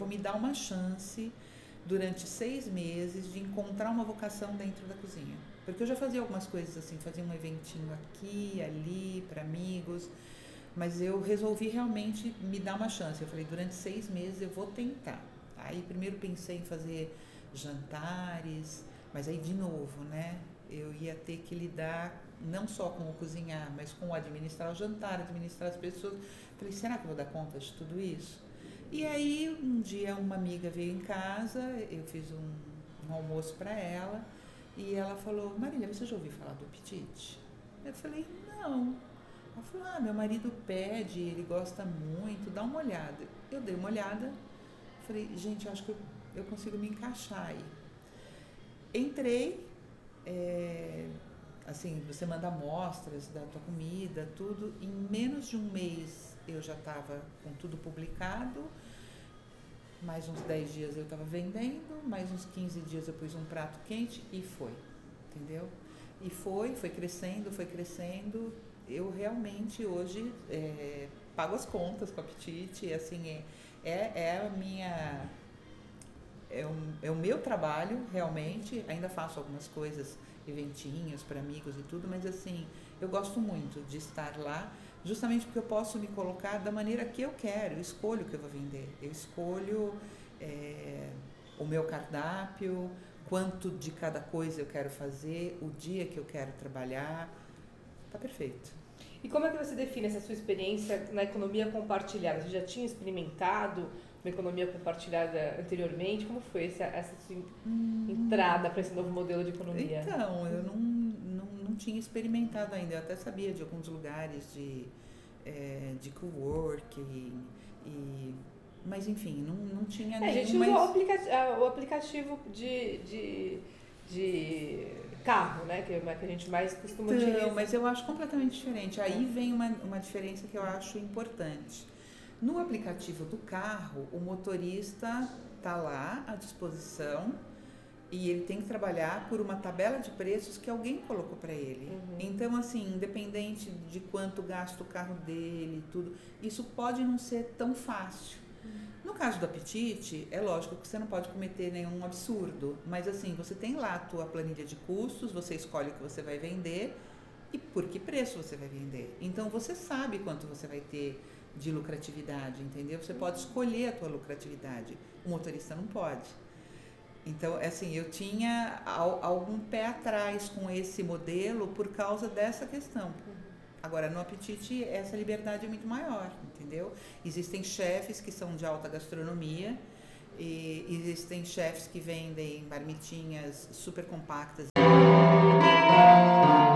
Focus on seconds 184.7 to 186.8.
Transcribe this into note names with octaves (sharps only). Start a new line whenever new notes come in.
F#2 C3 E3
E4 A#4
F3 A#3
D3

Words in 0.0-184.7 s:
me dar uma chance durante seis meses de encontrar uma vocação dentro da cozinha. Porque eu já fazia algumas coisas assim, fazia um eventinho aqui, ali, para amigos mas eu resolvi realmente me dar uma chance. Eu falei, durante seis meses eu vou tentar. Aí primeiro pensei em fazer jantares, mas aí de novo, né? Eu ia ter que lidar não só com o cozinhar, mas com o administrar o jantar, administrar as pessoas. Falei, será que eu vou dar conta de tudo isso? E aí um dia uma amiga veio em casa, eu fiz um, um almoço para ela e ela falou, Marília, você já ouviu falar do apetite? Eu falei, não. Ela falou, ah, meu marido pede, ele gosta muito, dá uma olhada. Eu dei uma olhada, falei, gente, acho que eu, eu consigo me encaixar aí. Entrei, é, assim, você manda amostras da tua comida, tudo. Em menos de um mês eu já estava com tudo publicado. Mais uns 10 dias eu estava vendendo, mais uns 15 dias eu pus um prato quente e foi, entendeu? E foi, foi crescendo, foi crescendo eu realmente hoje é, pago as contas com apetite, assim, é, é, é a minha. É o, é o meu trabalho, realmente. Ainda faço algumas coisas, eventinhos para amigos e tudo, mas assim, eu gosto muito de estar lá, justamente porque eu posso me colocar da maneira que eu quero, eu escolho o que eu vou vender, eu escolho é, o meu cardápio, quanto de cada coisa eu quero fazer, o dia que eu quero trabalhar Tá perfeito. E como é que você define essa sua experiência na economia compartilhada? Você já tinha experimentado uma economia compartilhada anteriormente? Como foi essa, essa sua hum. entrada para esse novo modelo de economia? Então, eu não, não, não tinha experimentado ainda. Eu até sabia de alguns lugares de, é, de coworking e mas enfim, não, não tinha é, A gente usou o, aplicativo, o aplicativo de, de, de carro, né? Que é o que a gente mais costuma então, utilizar. mas eu acho completamente diferente. Aí vem uma, uma diferença que eu acho importante. No aplicativo do carro, o motorista está lá à disposição e ele tem que trabalhar por uma tabela de preços que alguém colocou para ele. Uhum. Então, assim, independente de quanto gasta o carro dele, tudo, isso pode não ser tão fácil. Uhum. No caso do apetite, é lógico que você não pode cometer nenhum absurdo, mas assim, você tem lá a tua planilha de custos, você escolhe o que você vai vender e por que preço você vai vender. Então você sabe quanto você vai ter de lucratividade, entendeu? Você pode escolher a tua lucratividade. O motorista não pode. Então, assim, eu tinha algum pé atrás com esse modelo por causa dessa questão. Agora, no apetite, essa liberdade é muito maior, entendeu? Existem chefes que são de alta gastronomia, e existem chefes que vendem marmitinhas super compactas